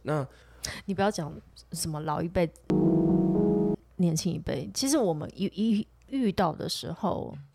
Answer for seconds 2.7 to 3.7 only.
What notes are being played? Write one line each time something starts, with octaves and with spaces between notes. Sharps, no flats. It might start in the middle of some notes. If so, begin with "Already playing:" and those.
Already playing: D#3 F#3 G#3 A#3
E3
F#3
G#3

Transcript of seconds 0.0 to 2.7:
那你不要讲什么老一辈、